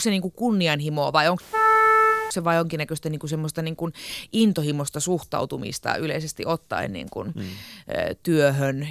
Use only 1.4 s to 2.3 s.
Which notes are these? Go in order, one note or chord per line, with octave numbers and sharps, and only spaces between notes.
A4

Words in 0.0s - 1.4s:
se niinku kunnianhimoa vai onko